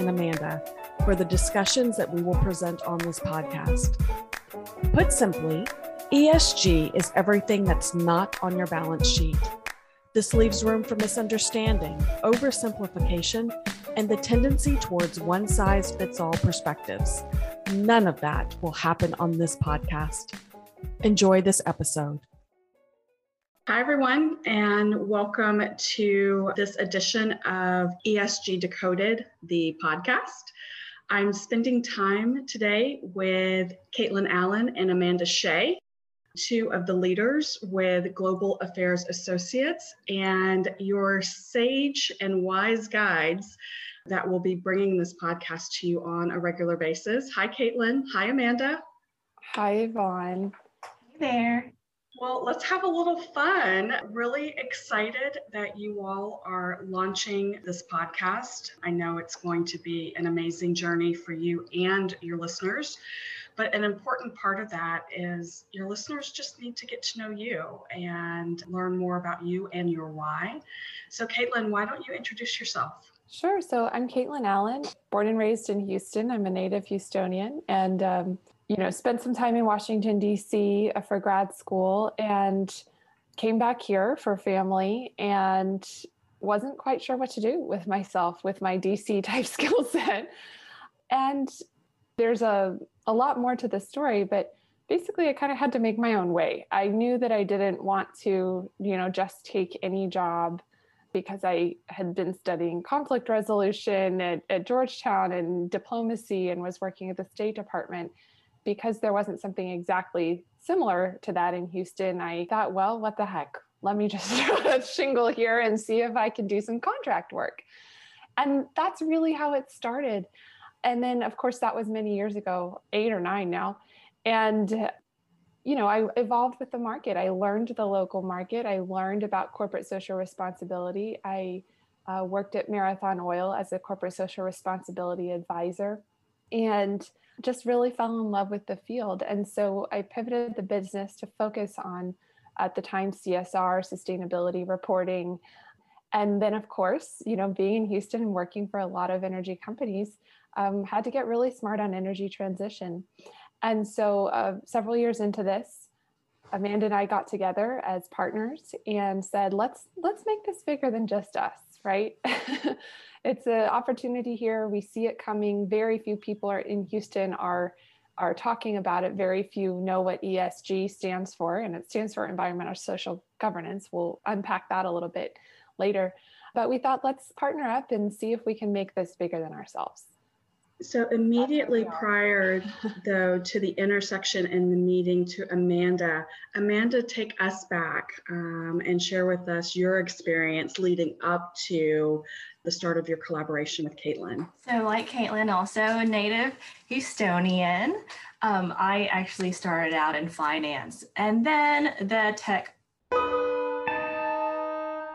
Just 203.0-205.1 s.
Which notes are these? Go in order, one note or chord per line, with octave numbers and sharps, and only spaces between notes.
D4 B4 D#6
D#4 A5